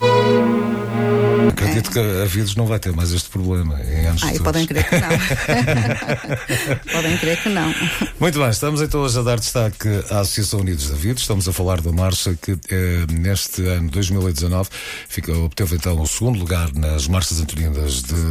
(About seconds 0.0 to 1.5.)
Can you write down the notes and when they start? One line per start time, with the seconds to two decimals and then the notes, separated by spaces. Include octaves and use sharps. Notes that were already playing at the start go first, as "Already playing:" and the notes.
Already playing: A#2 G#3 B4
0.88 A#2 G#3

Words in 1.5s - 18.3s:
Acredito é. que a Vides não vai ter mais este problema em anos Ai, podem crer que não. podem crer que não. Muito bem, estamos então hoje a dar destaque à Associação Unidos da Vides. Estamos a falar da marcha que eh, neste ano 2019 fica, obteve então o segundo lugar nas marchas antoninas de